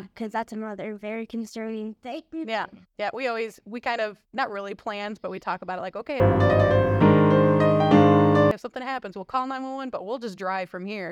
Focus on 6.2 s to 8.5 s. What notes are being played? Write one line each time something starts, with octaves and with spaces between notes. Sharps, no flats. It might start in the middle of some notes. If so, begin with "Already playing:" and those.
Already playing: G#1 G2 F3 C4
D5
D#5
D5
C5
G#2 D#3 G#3 D4 A#4
C5
D#5
G5
G#2 D#3 G#3 D4 F5
D5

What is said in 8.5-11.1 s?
if something happens, we'll call 911, but we'll just drive from here.